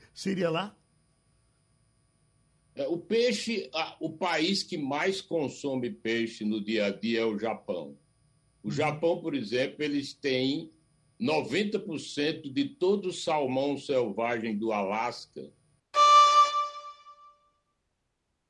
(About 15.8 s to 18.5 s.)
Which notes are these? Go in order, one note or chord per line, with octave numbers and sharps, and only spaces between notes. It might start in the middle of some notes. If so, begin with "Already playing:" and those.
D5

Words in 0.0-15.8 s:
Seria lá? É, o peixe, o país que mais consome peixe no dia a dia é o Japão. O uhum. Japão, por exemplo, eles têm 90% de todo o salmão selvagem do Alasca,